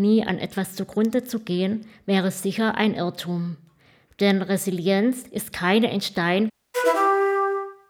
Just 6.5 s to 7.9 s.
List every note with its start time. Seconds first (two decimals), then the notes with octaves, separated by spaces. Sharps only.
6.75 B4
6.85 E4
6.95 G4